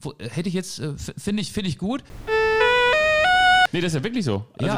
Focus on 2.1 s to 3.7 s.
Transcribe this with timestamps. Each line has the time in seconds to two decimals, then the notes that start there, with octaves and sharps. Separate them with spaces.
2.30 A4
2.61 B4
2.93 D#5
3.25 F#5